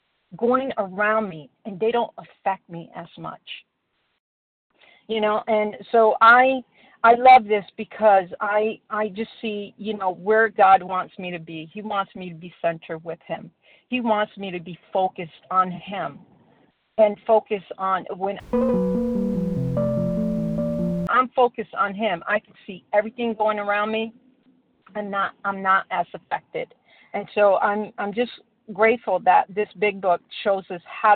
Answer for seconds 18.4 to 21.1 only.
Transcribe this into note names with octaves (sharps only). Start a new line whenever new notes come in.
A#3 B4
C5
F#3 B4
A#3
G3
F3
C3
A3 D5
F3
A3
E3
A#3 D5
F3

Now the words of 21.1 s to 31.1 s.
I'm focused on him, I can see everything going around me. I'm not I'm not as affected. And so I'm I'm just grateful that this big book shows us how